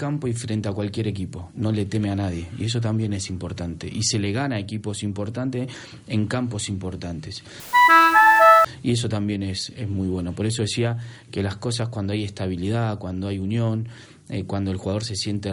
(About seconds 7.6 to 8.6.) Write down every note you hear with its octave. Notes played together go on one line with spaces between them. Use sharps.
B5
E4
A5
E5